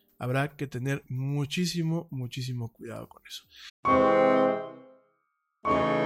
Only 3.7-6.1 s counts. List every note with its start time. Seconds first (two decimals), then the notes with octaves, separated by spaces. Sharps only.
3.85 C3 E3 G#3 C4 C#6
5.65 C#3 E3 A3 D#4 C#6